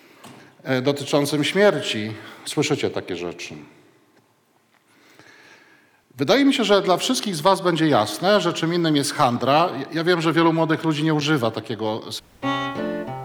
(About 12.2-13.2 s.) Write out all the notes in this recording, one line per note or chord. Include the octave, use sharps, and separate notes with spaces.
C3 C#4
F3 A3 D4
C3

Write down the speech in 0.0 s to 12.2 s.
e, dotyczącym śmierci, słyszycie takie rzeczy. Wydaje mi się, że dla wszystkich z Was będzie jasne, że czym innym jest handra. Ja wiem, że wielu młodych ludzi nie używa takiego